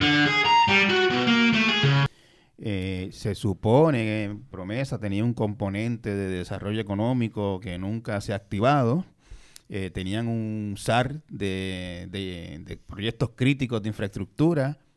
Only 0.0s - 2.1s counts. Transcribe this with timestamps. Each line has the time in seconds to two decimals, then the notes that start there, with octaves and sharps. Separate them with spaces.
0.02 D3
0.26 G#4
0.45 A#5
0.68 G3
0.89 F#4
1.10 B2
1.27 A#3
1.53 A3
1.68 G#4
1.83 C#3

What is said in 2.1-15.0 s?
Eh, se supone, promesa, tenía un componente de desarrollo económico que nunca se ha activado. Eh, tenían un SAR de, de proyectos críticos de infraestructura